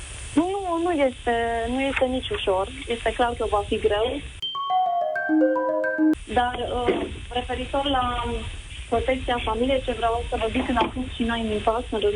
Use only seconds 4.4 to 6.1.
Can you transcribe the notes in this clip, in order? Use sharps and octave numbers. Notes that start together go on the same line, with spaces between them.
G7
C#6
F#5
F5
D#5
G6
D#4
C5
B5
D#5
G6
D#4